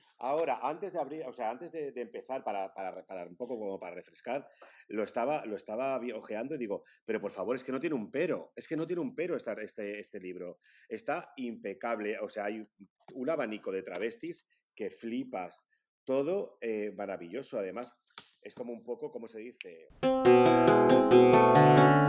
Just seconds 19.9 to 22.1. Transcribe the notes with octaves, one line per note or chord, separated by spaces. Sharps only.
C4
B2
E4
G#3
C4
B2
A3
D3
C#4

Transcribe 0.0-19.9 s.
ahora, antes de abrir, o sea, antes de, de empezar, para, para, para un poco como para refrescar, lo estaba, lo estaba ojeando y digo, pero por favor, es que no tiene un pero, es que no tiene un pero este, este libro. Está impecable, o sea, hay un abanico de travestis que flipas. Todo eh, maravilloso, además. Es como un poco, ¿cómo se dice?